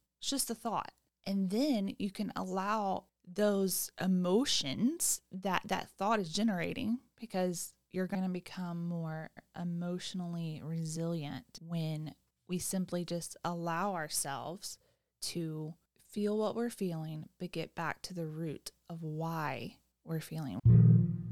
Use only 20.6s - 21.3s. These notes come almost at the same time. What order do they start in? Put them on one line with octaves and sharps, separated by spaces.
A#2 F3 D#3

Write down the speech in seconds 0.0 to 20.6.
It's just a thought. And then you can allow those emotions that that thought is generating because you're going to become more emotionally resilient when we simply just allow ourselves to feel what we're feeling, but get back to the root of why we're feeling